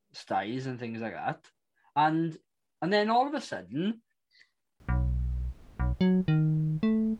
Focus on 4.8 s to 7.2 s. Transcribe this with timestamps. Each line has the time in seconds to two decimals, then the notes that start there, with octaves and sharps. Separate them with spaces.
4.89 B1
5.80 B1
6.01 F#3
6.28 D#3
6.83 A3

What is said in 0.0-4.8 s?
sties and things like that. And and then all of a sudden,